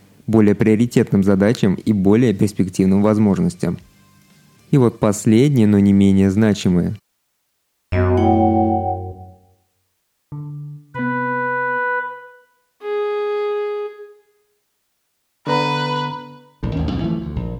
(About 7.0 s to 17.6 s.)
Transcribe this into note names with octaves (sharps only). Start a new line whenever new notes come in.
F#2 B3 F#4 D#5
A2 C#5 F#5 G5
D3
C3 B3 B4
G#4
D3 B3 B4 A#5
A#1 A2
A1 D#2 C#4
B1 F2 A2
E3 F3 A3
D2
A#1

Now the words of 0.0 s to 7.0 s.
более приоритетным задачам и более перспективным возможностям. И вот последнее, но не менее значимое.